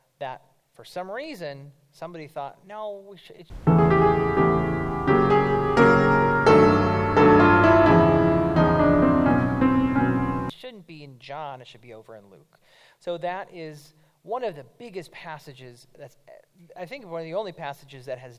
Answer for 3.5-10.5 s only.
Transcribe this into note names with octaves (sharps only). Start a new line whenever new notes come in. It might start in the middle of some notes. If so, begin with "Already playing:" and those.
E2 C#3 E3 A3 A4
G#4
G4
G#4
E2 C#3 E3 A3 G4
C#3 F#3 A#3 G4
G#4
C#3 F#3 A#3 A#4
G2 D#3 F#3 A3 A4
G2 D#3 F#3 A3 A4
F4
E4
E2 C#3 F3 G#3 E4
E2 C#3 F3 G#3 D#4
D4
C4
B2 F#3 B3 C#4
C4
B2 F#3 B3 C#4